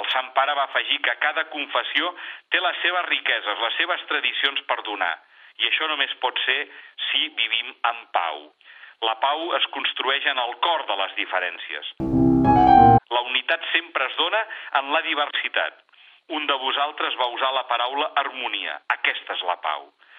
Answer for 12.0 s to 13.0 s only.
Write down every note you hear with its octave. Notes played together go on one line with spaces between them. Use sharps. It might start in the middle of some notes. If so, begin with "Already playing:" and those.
Already playing: C2
C3 E3
C2 G#5
F#5
G5
A#2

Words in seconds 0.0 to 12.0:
El Sant Pare va afegir que cada confessió té les seves riqueses, les seves tradicions per donar, i això només pot ser si vivim en pau. La pau es construeix en el cor de les diferències.